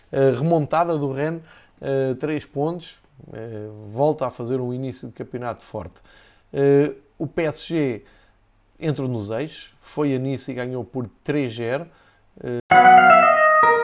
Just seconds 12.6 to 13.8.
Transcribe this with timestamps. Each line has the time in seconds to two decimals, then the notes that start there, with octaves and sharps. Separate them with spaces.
12.71 F#3 B3 F#5
12.84 F#5
12.98 F5
13.10 E5
13.23 D#5
13.63 A#4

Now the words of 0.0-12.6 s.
a remontada do Rennes, 3 pontos, volta a fazer um início de campeonato forte. O PSG entrou nos eixos, foi a Nice e ganhou por 3-0,